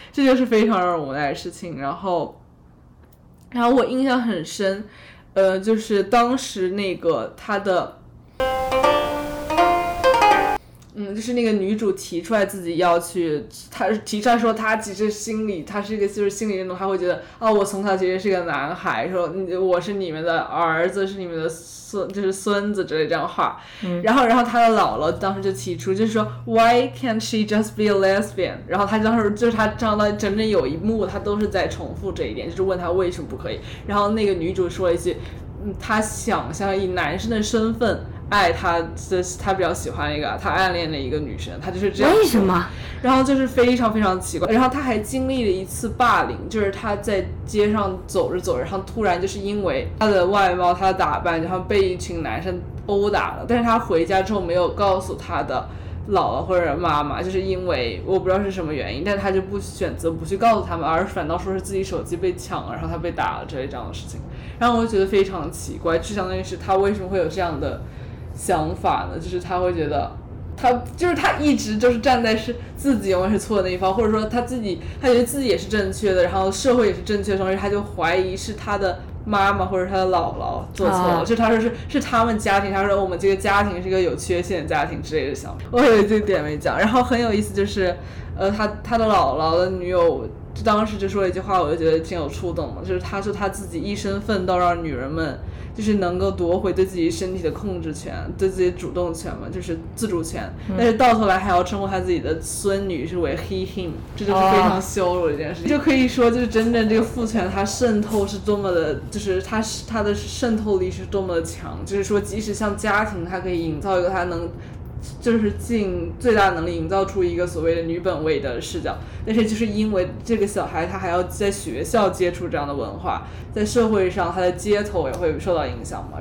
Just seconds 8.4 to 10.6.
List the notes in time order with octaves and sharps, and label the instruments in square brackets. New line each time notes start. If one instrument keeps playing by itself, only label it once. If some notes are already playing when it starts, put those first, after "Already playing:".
Already playing: [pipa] C4
C4
D3 F3 A#3 D4
D#4
D3 F3 A#3 F4
C5
A#4
G#4
D3 G#3 G4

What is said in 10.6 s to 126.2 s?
嗯，就是那个女主提出来自己要去，她提出来说她其实心里，她是一个就是心理认同，她会觉得哦，我从小其实是个男孩，说我是你们的儿子，是你们的孙，就是孙子之类这样话。然后，然后她的姥姥当时就提出，就是说 Why can't she just be a lesbian？然后她当时就是她讲到整整有一幕，她都是在重复这一点，就是问她为什么不可以。然后那个女主说了一句，嗯，她想象以男生的身份。爱他，这他比较喜欢一个他暗恋的一个女生，他就是这样。为什么？然后就是非常非常奇怪。然后他还经历了一次霸凌，就是他在街上走着走着，然后突然就是因为他的外貌、他的打扮，然后被一群男生殴打了。但是他回家之后没有告诉他的姥姥或者妈妈，就是因为我不知道是什么原因，但他就不选择不去告诉他们，而反倒说是自己手机被抢了，然后他被打了之类这样的事情。然后我就觉得非常奇怪，就相当于是他为什么会有这样的。想法呢，就是他会觉得，他就是他一直就是站在是自己永远是错的那一方，或者说他自己他觉得自己也是正确的，然后社会也是正确的，同时他就怀疑是他的妈妈或者他的姥姥做错了，就他说是是他们家庭，他说我们这个家庭是一个有缺陷的家庭之类的想法。我有这点没讲，然后很有意思就是，呃，他他的姥姥的女友。就当时就说了一句话，我就觉得挺有触动的，就是他说他自己一生奋斗，让女人们就是能够夺回对自己身体的控制权，对自己主动权嘛，就是自主权。但是到头来还要称呼他自己的孙女是为 he him，这就是非常羞辱的一件事情。就可以说，就是真正这个父权它渗透是多么的，就是它是它的渗透力是多么的强。就是说，即使像家庭，它可以营造一个它能。就是尽最大能力营造出一个所谓的女本位的视角，但是就是因为这个小孩他还要在学校接触这样的文化，在社会上他的街头也会受到影响嘛。